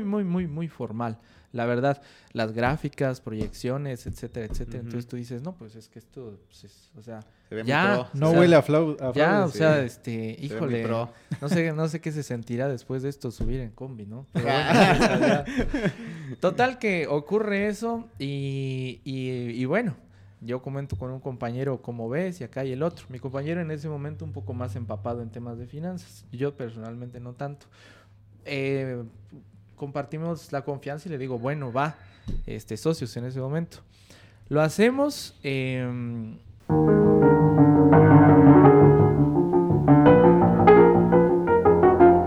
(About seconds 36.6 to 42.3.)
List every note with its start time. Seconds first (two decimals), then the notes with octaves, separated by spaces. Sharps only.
36.70 D#2
36.87 G#3
37.04 D#2
37.22 D3 A#4
37.40 G#1
37.58 D3
37.75 F#2
37.93 G#1
38.11 D3
38.29 F#2
38.46 D3
38.55 F#4
38.64 D3 G#4
38.81 D2
38.99 D2
39.17 D3
39.35 F3
39.53 F3
39.70 D2
39.88 D3
40.06 A#1 B4
40.24 F3
40.41 A#1
40.59 A#1
40.67 G#4
40.76 F3 A#4
40.95 A#1
41.12 F3 B4
41.29 F3
41.47 F1 A#4
41.65 F2 G#4
41.82 F1 F#4
42.00 F3 F4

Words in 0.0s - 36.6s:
muy, muy, muy formal, la verdad, las gráficas, proyecciones, etcétera, etcétera. Entonces tú dices, no, pues es que esto, pues o sea, ya, no huele a flow, ya, o sea, este, híjole, no sé, no sé qué se sentirá después de esto subir en combi, ¿no? total que ocurre eso y, y, y bueno, yo comento con un compañero como ves y acá hay el otro. Mi compañero en ese momento un poco más empapado en temas de finanzas. Yo personalmente no tanto. Eh, compartimos la confianza y le digo, bueno, va, este, socios en ese momento. Lo hacemos. Em,